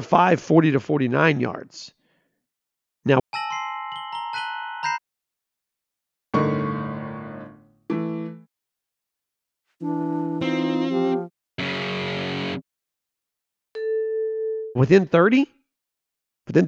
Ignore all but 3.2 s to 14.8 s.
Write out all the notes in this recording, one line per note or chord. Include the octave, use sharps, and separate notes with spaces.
G#5 A5 E6 A#6 F#7
C6 C7
F#7 G7
A#5 G7
A5 F#6 B6 D#7 F#7 G7
A#5 B5 G6 A#6 C7 E7
G1 A2 D3 D#4 A#4 C#6
E3 A3
E3 D4
C4 D#4 F4
F3 G4
F#2 C#3
A4